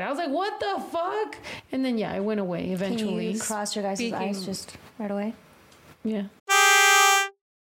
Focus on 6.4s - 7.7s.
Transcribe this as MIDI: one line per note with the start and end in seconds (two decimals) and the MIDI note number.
6.50 7.23 67
6.50 7.23 68